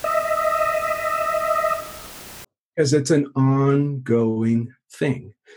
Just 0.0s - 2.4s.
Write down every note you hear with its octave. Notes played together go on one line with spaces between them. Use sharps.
D#5 E5